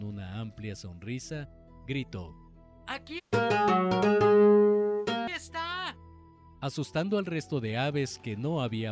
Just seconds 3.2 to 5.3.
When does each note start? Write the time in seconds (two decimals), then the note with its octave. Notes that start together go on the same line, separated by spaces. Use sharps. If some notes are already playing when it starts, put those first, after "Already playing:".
3.33 A#3 A#4
3.50 G#3 G#4
3.68 F#3 F#4
3.91 A#4
4.02 G#3 G#4
4.21 G#3 G#4
5.07 A#3 A#4